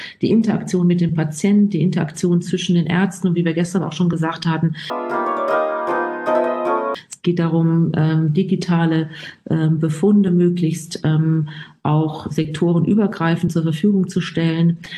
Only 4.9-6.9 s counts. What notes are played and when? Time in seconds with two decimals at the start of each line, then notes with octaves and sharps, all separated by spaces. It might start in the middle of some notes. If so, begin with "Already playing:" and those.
Already playing: G#3 B3 D4 F4 E5
5.09 G3 A#3 D#4
5.26 C#5
5.37 D5
5.48 G3 A#3 D#4 D#5
5.87 F3 G#3 B3 D#4
6.26 F3 G#3 B3 D#4 D#5
6.35 E5
6.44 D#5
6.65 F3 A3 C#4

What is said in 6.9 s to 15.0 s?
es geht darum, ähm, digitale ähm, Befunde möglichst ähm, auch sektorenübergreifend zur Verfügung zu stellen.